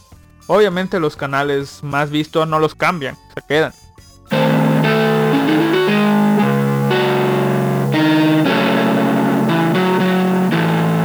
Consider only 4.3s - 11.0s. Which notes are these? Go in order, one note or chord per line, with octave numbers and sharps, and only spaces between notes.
D#3 A3 C4 C5
A3 A4
C#4
D#4
E4
F#4
G#3 G#4
C#3 G#3
F#3 F#4
D#3 D#4
C#3 F#3 A3 C#4
E3 E4
F#3 F#4
F#3 F#4
A2 E3 F#3 A3 E4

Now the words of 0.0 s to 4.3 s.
Obviamente los canales más vistos no los cambian, se quedan.